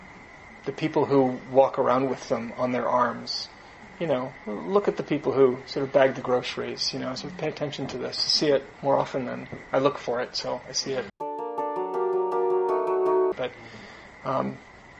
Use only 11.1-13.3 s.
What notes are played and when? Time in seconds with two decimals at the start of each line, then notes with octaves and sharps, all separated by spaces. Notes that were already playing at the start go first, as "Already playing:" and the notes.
11.20 D4 A4 D5
11.38 A#3
11.58 D4 A4 D5
11.76 F#3
11.94 A#3 D4 G4
12.13 F#3
12.31 A#3 D4 G4
12.50 F#3
12.68 A3 D#4 F#4
12.87 F#3
13.05 A3 D#4 F#4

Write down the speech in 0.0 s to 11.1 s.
The people who walk around with them on their arms, you know, look at the people who sort of bag the groceries, you know, sort of pay attention to this. See it more often than I look for it, so I see it.